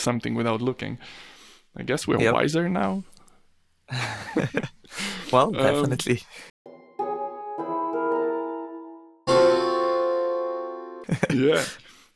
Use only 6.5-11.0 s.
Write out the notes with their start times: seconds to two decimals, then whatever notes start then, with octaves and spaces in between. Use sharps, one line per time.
6.66 C6
6.99 G#4 C#5
7.58 E4 G#4 C5 B5
7.93 A#4
8.12 A5 A#5
9.27 C4 F4 F#4 A4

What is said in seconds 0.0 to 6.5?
something without looking. I guess we're Yep. wiser now. Well, Um, definitely.